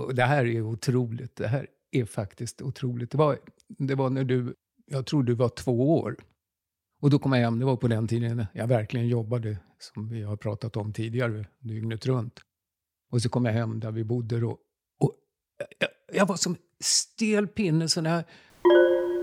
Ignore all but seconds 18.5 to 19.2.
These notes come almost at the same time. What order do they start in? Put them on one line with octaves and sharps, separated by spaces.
F4 D5 C5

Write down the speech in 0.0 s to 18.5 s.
Och Det här är otroligt. Det här är faktiskt otroligt. Det var, det var när du, jag tror du var två år. Och då kom jag hem, det var på den tiden jag verkligen jobbade, som vi har pratat om tidigare, dygnet runt. Och så kom jag hem där vi bodde då. Och jag, jag var som stel pinne, så när jag,